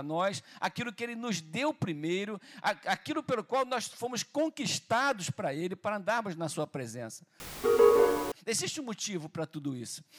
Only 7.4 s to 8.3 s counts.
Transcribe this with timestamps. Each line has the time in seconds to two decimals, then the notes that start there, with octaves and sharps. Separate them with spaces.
7.63 F#4 G#4 A#4
7.78 G#4 A#4 C#5 B5
7.95 D4 F#4 C#5 F5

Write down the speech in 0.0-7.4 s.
nós, aquilo que Ele nos deu primeiro, aquilo pelo qual nós fomos conquistados para Ele, para andarmos na Sua presença.